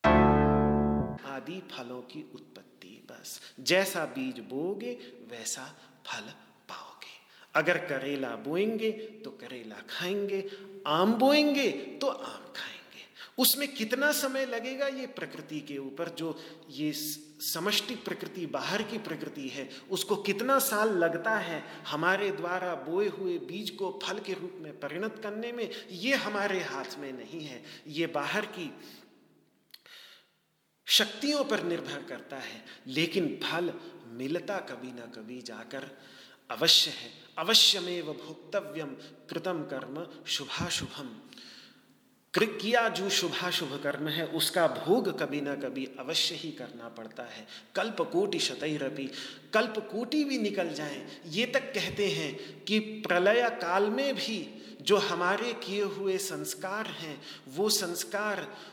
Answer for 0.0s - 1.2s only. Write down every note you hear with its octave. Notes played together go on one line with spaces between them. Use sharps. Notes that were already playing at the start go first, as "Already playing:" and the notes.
D2 F3 A3 E4 E5 G#5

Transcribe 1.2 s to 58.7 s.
आदि फलों की उत्पत्ति, बस। जैसा बीज बोगे वैसा फल पाओगे। अगर करेला बोएँगे तो करेला खाएँगे, आम बोएँगे तो आम खाएँगे। उसमें कितना समय लगेगा ये प्रकृति के ऊपर? जो ये समष्टि प्रकृति, बाहर की प्रकृति है, उसको कितना साल लगता है हमारे द्वारा बोए हुए बीज को फल के रूप में परिणत करने में? ये हमारे हाथ में नहीं है। ये बाहर की शक्तियों पर निर्भर करता है। लेकिन फल मिलता कभी ना कभी जाकर अवश्य है। अवश्यमेव भोक्तव्यम कृतम कर्म शुभाशुभम। किया जो शुभाशुभ कर्म है, उसका भोग कभी ना कभी अवश्य ही करना पड़ता है। कल्प कोटि शतरपी कल्प कोटि भी निकल जाए। ये तक कहते हैं कि प्रलय काल में भी जो हमारे किए हुए संस्कार हैं, वो संस्कार